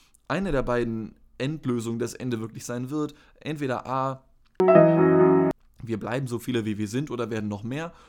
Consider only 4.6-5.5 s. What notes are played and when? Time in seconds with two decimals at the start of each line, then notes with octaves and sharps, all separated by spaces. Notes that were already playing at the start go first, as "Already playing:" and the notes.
Already playing: F#3
4.68 E5
4.75 E3 D#5
4.97 F#2
5.19 F#2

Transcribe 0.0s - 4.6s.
eine der beiden Endlösungen das Ende wirklich sein wird. Entweder A,